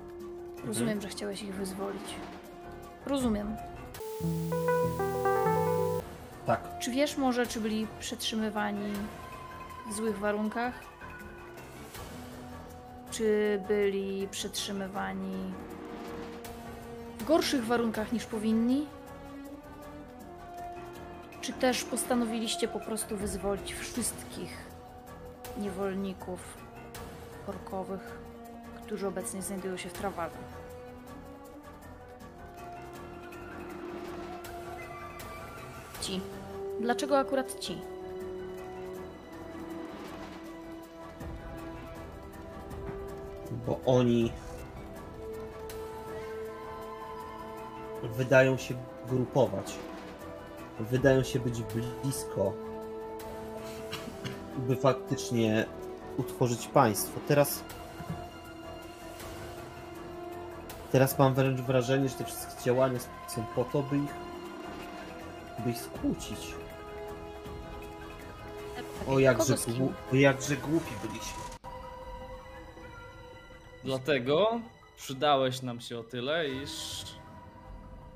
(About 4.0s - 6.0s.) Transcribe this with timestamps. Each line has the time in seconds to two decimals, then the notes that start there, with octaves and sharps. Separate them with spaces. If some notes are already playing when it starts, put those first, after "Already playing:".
Already playing: A4
4.20 E2 E3
4.52 B4
4.68 B4
4.83 E2 B2
4.99 G4
5.15 B4
5.25 G4
5.36 A4
5.46 G2 E3 A4
5.56 B4
5.67 B4
5.78 G4